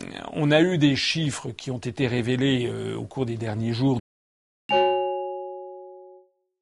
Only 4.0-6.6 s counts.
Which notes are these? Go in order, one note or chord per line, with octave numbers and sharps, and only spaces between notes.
F#4 C#5 G#5 F7